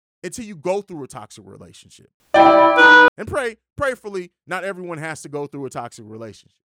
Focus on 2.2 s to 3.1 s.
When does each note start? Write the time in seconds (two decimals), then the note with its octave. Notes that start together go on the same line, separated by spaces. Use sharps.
2.34 E4 D5 G5
2.77 D#4 B4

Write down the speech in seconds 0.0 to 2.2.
until you go through a toxic relationship.